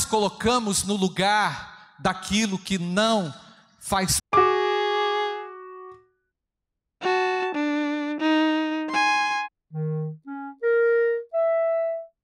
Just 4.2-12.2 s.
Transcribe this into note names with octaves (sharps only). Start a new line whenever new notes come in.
F#4 G#4 D6
F#4 A5
D4
D#4
G#5 C6
D#3
C#4
A#4
E5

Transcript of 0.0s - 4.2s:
colocamos no lugar daquilo que não faz